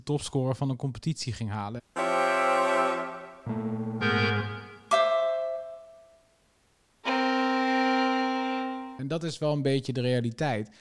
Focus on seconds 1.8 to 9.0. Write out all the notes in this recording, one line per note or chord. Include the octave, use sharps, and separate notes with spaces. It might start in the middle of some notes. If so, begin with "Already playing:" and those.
F3 C4 G4 C#5 E5
A#2 A3
G#2 B3 A#4 G6
C5 E5 D6
C4 A#4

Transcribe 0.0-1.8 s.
topscorer van een competitie ging halen.